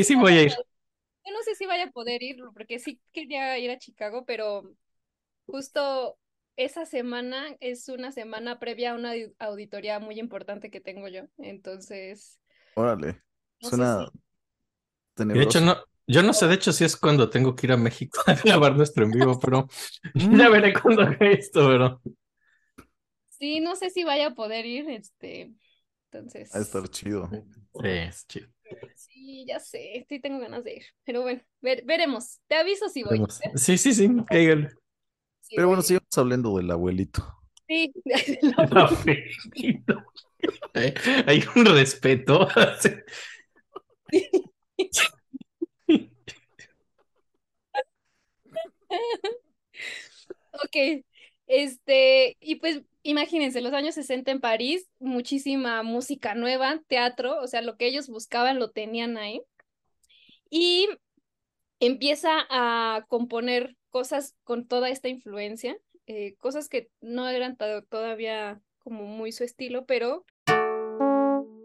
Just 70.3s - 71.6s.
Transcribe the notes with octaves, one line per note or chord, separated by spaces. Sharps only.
A3 F#4 D5
C#4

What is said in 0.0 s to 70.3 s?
sí, voy a ir. No sé si vaya a poder ir, porque sí quería ir a Chicago, pero justo esa semana es una semana previa a una audi- auditoría muy importante que tengo yo. Entonces, Órale. No Suena De hecho, no, yo no sé, de hecho, si es cuando tengo que ir a México a grabar nuestro en vivo, pero ya veré cuando haga esto, pero sí, no sé si vaya a poder ir, este, entonces, Va a estar chido. sí, es chido. Sí, ya sé, sí tengo ganas de ir, pero bueno, ver- veremos. Te aviso si voy. Veremos. Sí, sí, sí, cáiganle. Sí, Pero bueno, voy. sigamos hablando del abuelito. Sí, No, Felipe. Hay hay un respeto. Ok, este, y pues imagínense, los años 60 en París, muchísima música nueva, teatro, o sea, lo que ellos buscaban lo tenían ahí. Y empieza a componer cosas con toda esta influencia, eh, cosas que no eran to- todavía como muy su estilo, pero